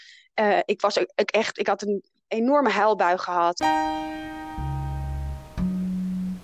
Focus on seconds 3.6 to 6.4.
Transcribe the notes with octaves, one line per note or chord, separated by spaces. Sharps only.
D#4 G5 A#5
C#2
F#3 D4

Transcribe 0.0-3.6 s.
Uh, ik, was ik, echt, ik had een enorme huilbui gehad.